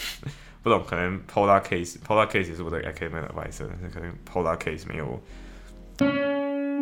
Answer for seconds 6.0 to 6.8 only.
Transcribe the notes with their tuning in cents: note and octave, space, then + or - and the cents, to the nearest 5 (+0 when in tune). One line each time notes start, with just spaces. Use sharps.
C#4 +30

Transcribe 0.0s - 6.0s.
不懂，可能 Polar Case，Polar Case 是我的 Academic Advisor，但是可能 Polar Case 没有，